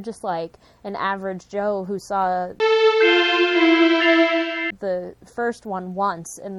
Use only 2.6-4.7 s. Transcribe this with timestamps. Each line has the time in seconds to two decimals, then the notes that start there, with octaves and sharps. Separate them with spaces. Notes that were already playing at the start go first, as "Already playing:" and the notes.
Already playing: A4
3.01 F4 G6 C7 E7 G7
3.50 E4
4.00 A6 C7 F7